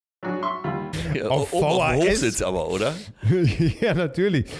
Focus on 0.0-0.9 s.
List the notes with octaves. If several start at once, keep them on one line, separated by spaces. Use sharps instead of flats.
F#3 D4 F#4 G#4
E5 C6 C#6
D#2 G3 F4 B5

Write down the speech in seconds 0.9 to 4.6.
Oben auf VHS. Hochsitz aber, oder? ja, natürlich.